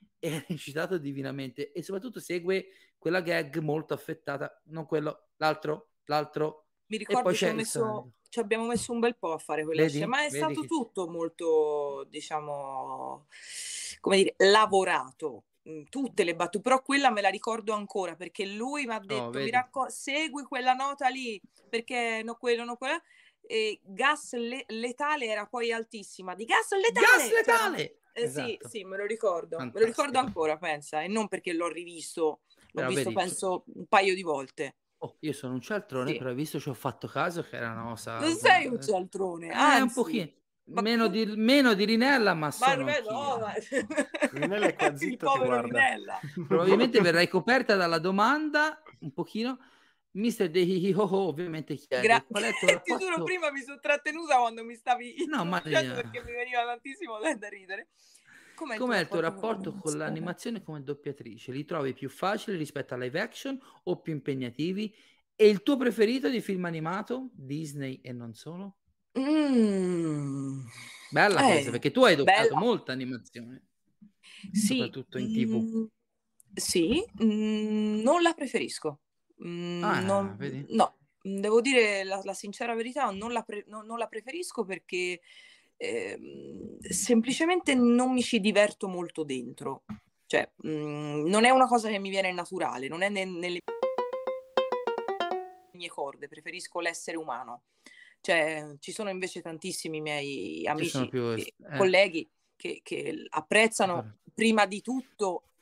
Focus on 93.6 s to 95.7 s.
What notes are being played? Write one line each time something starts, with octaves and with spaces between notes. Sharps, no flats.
A#4
C5
B4
C5
C5
C5
B4
A#4
A#4
G4
F4
F#4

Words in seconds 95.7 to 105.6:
mie corde, preferisco l'essere umano. Cioè, ci sono invece tantissimi miei amici più, e eh. colleghi che, che apprezzano prima di tutto